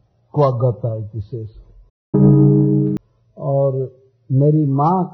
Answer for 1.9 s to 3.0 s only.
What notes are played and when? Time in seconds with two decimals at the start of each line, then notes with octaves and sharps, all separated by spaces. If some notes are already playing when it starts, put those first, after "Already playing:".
2.14 C#3 G3 D#4 G#4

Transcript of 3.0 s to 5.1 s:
और मेरी माँ